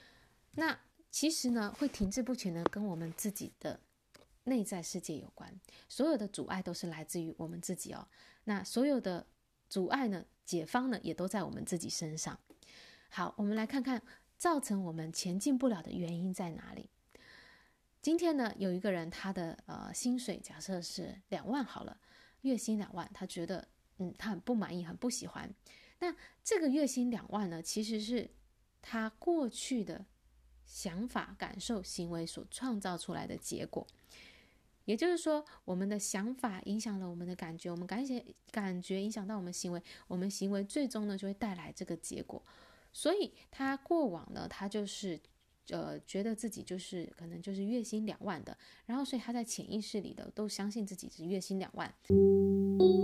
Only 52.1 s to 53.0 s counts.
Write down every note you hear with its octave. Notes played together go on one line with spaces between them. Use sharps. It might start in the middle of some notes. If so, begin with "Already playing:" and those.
Already playing: F#2 G3 G4
F#4